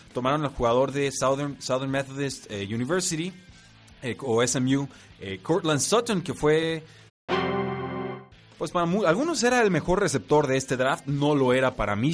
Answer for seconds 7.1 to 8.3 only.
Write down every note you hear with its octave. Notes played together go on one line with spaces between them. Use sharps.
F2 C3 G3 F#4 G4 C6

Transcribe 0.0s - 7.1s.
Tomaron al jugador de Southern, Southern Methodist eh, o SMU, Cortland Sutton, que fue